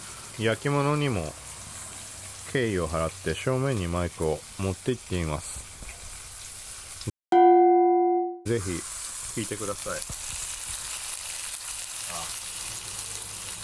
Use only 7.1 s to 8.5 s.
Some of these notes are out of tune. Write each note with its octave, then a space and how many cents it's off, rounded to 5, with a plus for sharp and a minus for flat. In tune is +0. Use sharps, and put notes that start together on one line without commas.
F4 +0 F#5 +0